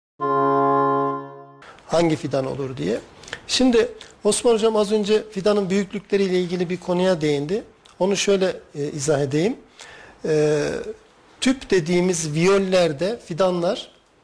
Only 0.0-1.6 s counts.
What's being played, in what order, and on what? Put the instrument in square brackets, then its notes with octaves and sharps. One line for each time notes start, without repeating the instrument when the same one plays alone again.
[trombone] C#3 [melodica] F4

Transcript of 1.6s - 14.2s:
hangi fidan olur diye. Şimdi Osman Hocam az önce fidanın büyüklükleriyle ilgili bir konuya değindi. Onu şöyle e, izah edeyim. E, tüp dediğimiz viyollerde fidanlar